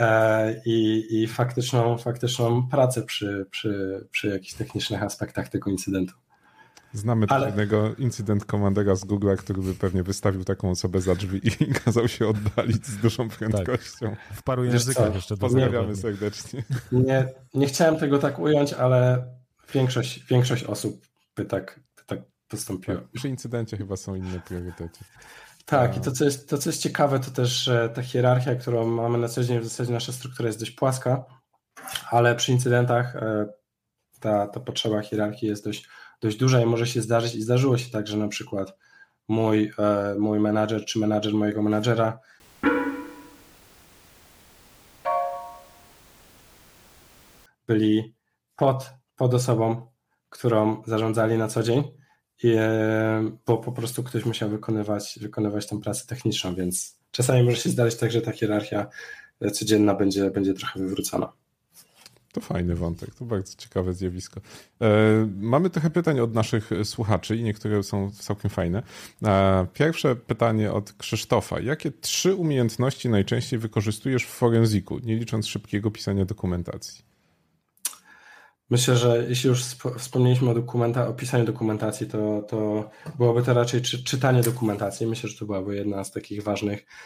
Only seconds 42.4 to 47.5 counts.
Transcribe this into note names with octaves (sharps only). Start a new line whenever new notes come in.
C#4 D4 E4 A#4 B4
C#5 D#5 F5 A#5 C#6